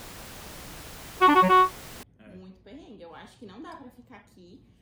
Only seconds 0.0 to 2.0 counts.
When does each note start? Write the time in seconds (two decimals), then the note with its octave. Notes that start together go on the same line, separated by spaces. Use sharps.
1.21 F#4
1.28 D4
1.35 F#4
1.42 F#3
1.49 F#4